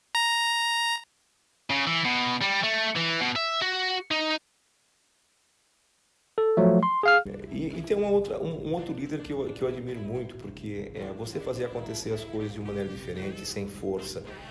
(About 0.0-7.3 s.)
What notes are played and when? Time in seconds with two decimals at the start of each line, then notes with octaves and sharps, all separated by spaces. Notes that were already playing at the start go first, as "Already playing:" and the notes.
0.15 A#5
1.70 C#3
1.87 E3
2.05 B2
2.42 G3
2.64 A3
2.96 E3
3.21 B2
3.36 E5
3.62 F#4
4.11 D#4
6.38 A4
6.57 F3 F#3 A3
6.83 C6
7.03 G#4 F5 F6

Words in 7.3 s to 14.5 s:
e, e, tem uma outra, um, um, outro líder que eu, que eu admiro muito, porque é você fazer acontecer as coisas de uma maneira diferente, sem força,